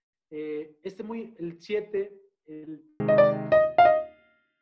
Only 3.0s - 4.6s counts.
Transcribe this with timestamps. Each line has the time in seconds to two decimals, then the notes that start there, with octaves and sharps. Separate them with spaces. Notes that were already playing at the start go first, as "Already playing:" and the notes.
Already playing: C3 D#3 G#3
3.08 D#5
3.18 D5
3.52 D#5
3.78 F5
3.85 D#5